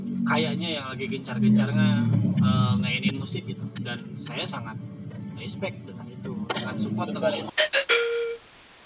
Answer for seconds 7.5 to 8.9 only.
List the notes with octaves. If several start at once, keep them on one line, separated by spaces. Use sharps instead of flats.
D#5
C#5
A#4